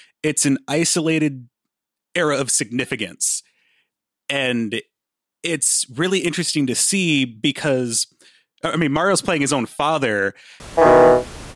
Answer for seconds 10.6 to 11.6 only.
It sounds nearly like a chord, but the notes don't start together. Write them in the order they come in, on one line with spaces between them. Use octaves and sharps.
E3 D#3 B2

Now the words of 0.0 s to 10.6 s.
It's an isolated era of significance. And it's really interesting to see because, I mean, Mario's playing his own father.